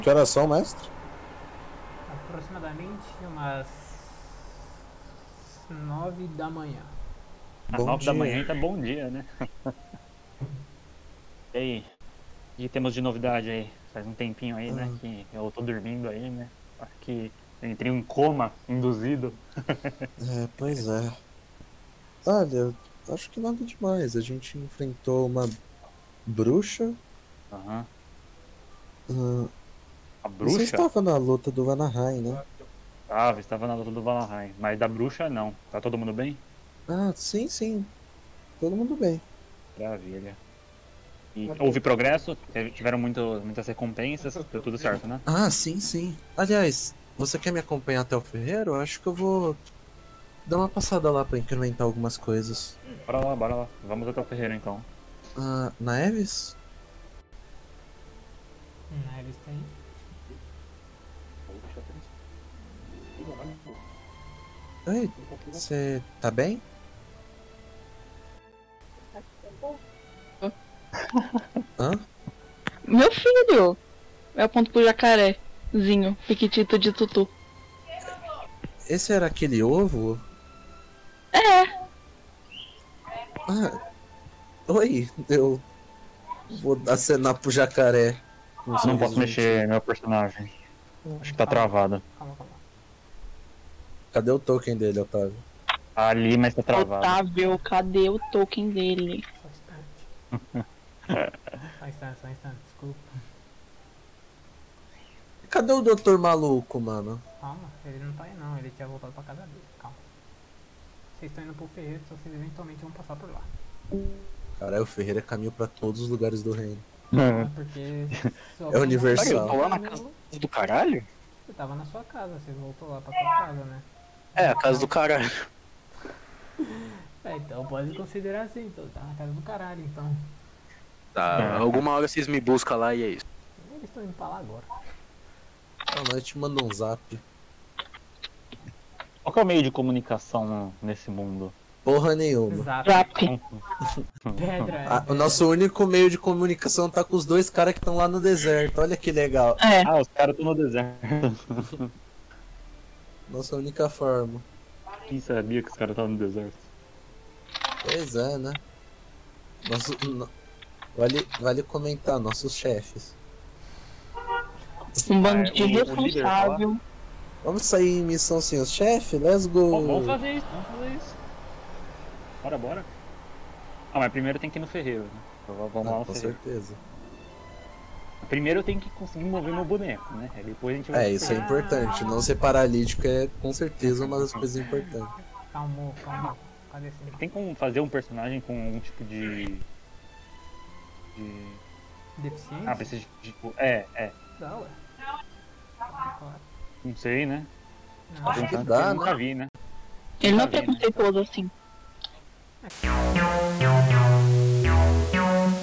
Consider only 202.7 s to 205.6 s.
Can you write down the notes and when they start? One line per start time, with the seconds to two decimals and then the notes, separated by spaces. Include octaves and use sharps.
202.84 B1
203.16 F3
203.61 C3
203.90 B2
204.64 E2
205.13 F#3